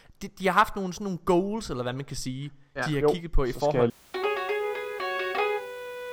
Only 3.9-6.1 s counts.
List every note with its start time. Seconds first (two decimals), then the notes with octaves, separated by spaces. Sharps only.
4.14 F#4
4.22 G#4 C#5
4.36 F#4
4.49 G#4
4.62 B4
4.75 G#4
5.00 F#4 C#5
5.19 F#4
5.35 F#4
5.38 G#4 B4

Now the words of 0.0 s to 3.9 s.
de, de har haft nogle, sådan nogle goals, eller hvad man kan sige, Ja. de har Jo, kigget på i så skal, jeg forhold.